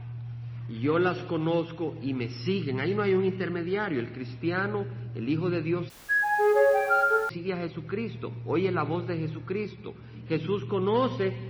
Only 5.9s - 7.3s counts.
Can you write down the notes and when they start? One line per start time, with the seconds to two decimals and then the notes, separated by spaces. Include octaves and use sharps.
6.09 G#6
6.22 G#5
6.38 G#4
6.55 C#5
6.73 G5
6.89 F6
7.10 A4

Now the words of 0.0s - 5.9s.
yo las conozco y me siguen. Ahí no hay un intermediario. El cristiano, el Hijo de Dios,